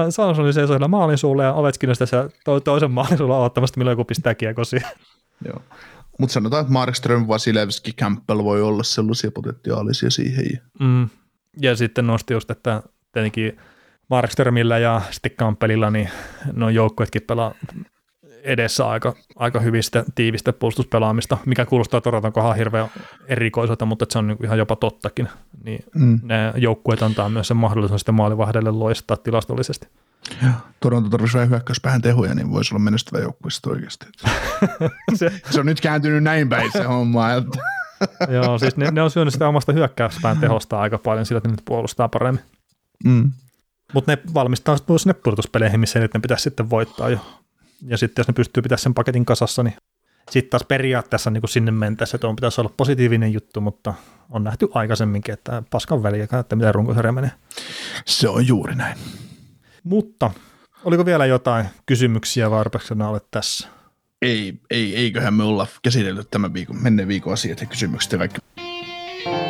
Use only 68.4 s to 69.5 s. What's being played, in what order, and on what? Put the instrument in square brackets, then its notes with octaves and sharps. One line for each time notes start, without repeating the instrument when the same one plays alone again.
[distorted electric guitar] F4
F4
F#4
A#4
[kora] F3
[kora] D#3 [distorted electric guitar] A4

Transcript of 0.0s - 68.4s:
Samsoni seisoo siellä maalin suulle ja Ovechkin tässä to- toisen maalin suulla odottamasta, milloin joku pistää kiekosia. Joo. Mutta sanotaan, että Markström, Vasilevski, Campbell voi olla sellaisia potentiaalisia siihen. Mm. Ja sitten nosti just, että tietenkin Markströmillä ja sitten Campbellilla, niin no joukkuetkin pelaa edessä aika, aika hyvistä tiivistä puolustuspelaamista, mikä kuulostaa Toronton kohdalla hirveän erikoiselta, mutta se on niinku ihan jopa tottakin. Niin mm. Ne joukkueet antaa myös sen mahdollisuuden sitten maalivahdelle loistaa tilastollisesti. Ja, Toronto tarvitsisi vähän hyökkäyspäähän tehoja, niin voisi olla menestyvä joukkue oikeasti. se, se, on nyt kääntynyt näin päin se homma. Että. Joo, siis ne, ne on syönyt sitä omasta hyökkäyspään tehosta aika paljon sillä, että ne nyt puolustaa paremmin. Mm. Mutta ne valmistaa sinne pudotuspeleihin, missä ne pitäisi sitten voittaa jo. Ja sitten jos ne pystyy pitämään sen paketin kasassa, niin sitten taas periaatteessa niin kuin sinne mentäessä, että on pitäisi olla positiivinen juttu, mutta on nähty aikaisemminkin, että paskan väliä, että miten runkosarja menee. Se on juuri näin. Mutta oliko vielä jotain kysymyksiä vai olet tässä? Ei, ei, eiköhän me olla käsitellyt tämän viikon, menneen viikon asiat ja kysymykset ja kaikki